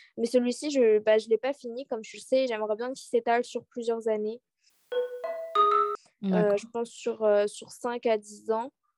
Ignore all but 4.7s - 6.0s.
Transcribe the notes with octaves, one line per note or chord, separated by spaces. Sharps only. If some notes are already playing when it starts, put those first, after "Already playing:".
B4
E5
G#4 D#6
E6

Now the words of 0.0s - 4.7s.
Mais celui-ci, je ne bah, je l'ai pas fini, comme tu le sais. J'aimerais bien qu'il s'étale sur plusieurs années.